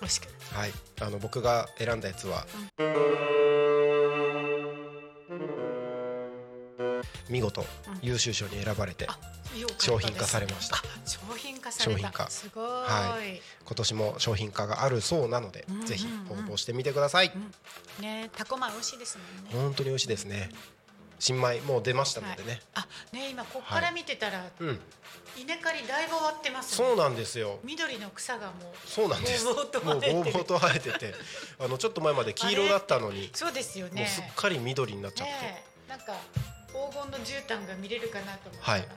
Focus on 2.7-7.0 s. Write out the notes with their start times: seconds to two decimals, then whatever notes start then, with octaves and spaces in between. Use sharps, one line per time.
2.79 D#3
2.94 D3
3.10 D3
5.29 F3
5.38 D#3
5.47 D3
5.56 B2
6.79 B2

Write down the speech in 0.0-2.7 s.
美味しくはい。あの僕が選んだやつは